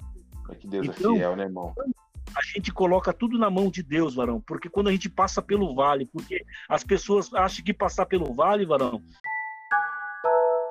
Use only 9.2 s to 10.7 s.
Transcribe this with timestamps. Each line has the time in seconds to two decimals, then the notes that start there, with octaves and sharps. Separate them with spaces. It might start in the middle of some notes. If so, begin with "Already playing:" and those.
9.24 A5 B6
9.71 G#5 D6 F#6 G#6
10.24 B4 E5 A5 A#5 E6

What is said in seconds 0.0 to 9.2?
É que Deus é então, é fiel, né, irmão? A gente coloca tudo na mão de Deus, varão, porque quando a gente passa pelo vale, porque as pessoas acham que passar pelo vale, varão,